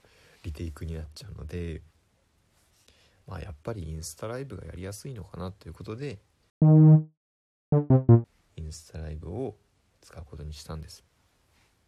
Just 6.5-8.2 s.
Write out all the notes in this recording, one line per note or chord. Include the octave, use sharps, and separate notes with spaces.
D#3
D3
C3
A#2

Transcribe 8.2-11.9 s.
インスタライブを使うことにしたんです。